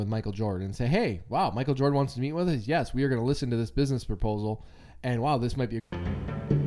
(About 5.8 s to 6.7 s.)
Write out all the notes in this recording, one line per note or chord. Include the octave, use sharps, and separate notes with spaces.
F2 F3
B1 G2 C#3 G#3
A2 D3 G3
C#3 F#3 G#3 C#4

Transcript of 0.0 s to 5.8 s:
with Michael Jordan and say, "Hey, wow, Michael Jordan wants to meet with us. Yes, we are going to listen to this business proposal, and wow, this might be a